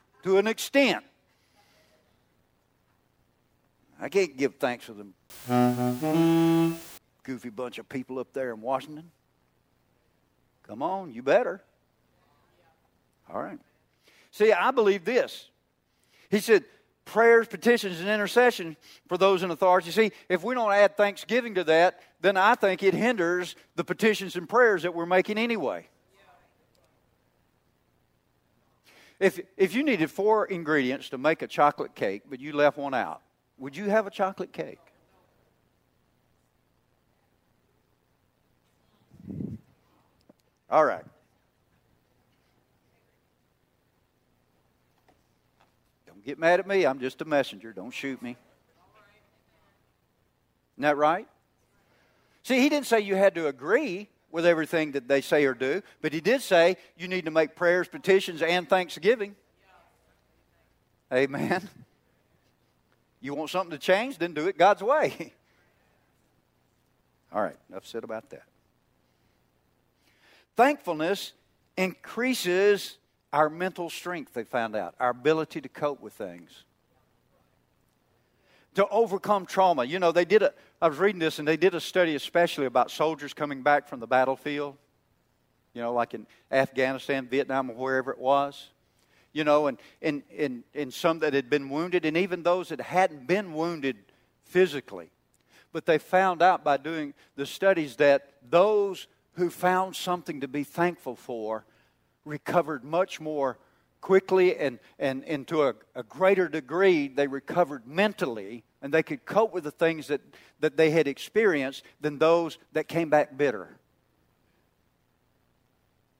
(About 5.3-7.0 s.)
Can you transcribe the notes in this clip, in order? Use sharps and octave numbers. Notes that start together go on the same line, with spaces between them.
B2
B2
D#3
E3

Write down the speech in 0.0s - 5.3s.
to an extent. I can't give thanks for the